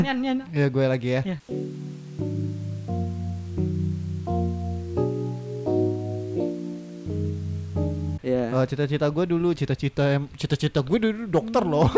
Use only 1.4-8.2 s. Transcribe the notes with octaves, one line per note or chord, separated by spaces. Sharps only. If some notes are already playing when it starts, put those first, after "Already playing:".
D3 F#3 B3
G#2 D#3 F#3 D4
F#2 F3 A#3 F4
F#2 D#3 F#3
F2 F3 A#3 F4
B2 F#3 D4 G#4
G#2 F#3 B3 D#4 F#4
F3 A#3 D4
F#2 D#3 G#3
F2 D#3 G#3 D4 G#4